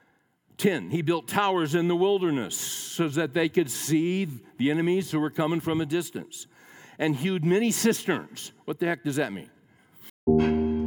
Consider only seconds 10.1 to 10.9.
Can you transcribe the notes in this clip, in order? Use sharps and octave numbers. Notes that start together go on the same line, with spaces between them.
D#2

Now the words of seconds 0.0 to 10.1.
10. He built towers in the wilderness so that they could see the enemies who were coming from a distance and hewed many cisterns. What the heck does that mean?